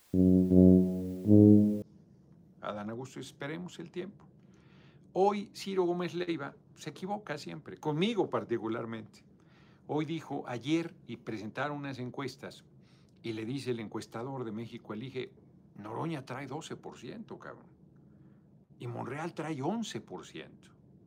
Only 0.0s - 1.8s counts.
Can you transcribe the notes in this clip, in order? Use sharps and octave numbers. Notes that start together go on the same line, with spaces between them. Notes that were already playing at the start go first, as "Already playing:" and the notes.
F#2
F#2
G#2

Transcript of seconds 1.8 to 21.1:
Adán Augusto, esperemos el tiempo. Hoy Ciro Gómez Leiva se equivoca siempre, conmigo particularmente. Hoy dijo ayer y presentaron unas encuestas y le dice el encuestador de México Elige, Noroña trae 12%, cabrón. Y Monreal trae 11%.